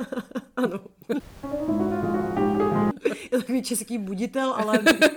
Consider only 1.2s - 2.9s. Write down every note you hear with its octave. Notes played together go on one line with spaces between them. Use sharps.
C#4
D4
D#4
G#2 E4
F#4
F4
F3 G#3
F#4
G#2 G4
G4
G#4
F3 G#3